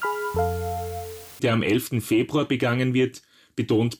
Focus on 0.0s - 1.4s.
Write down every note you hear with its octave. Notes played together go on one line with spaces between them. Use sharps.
G#4 B5 F6
F2 A4 F5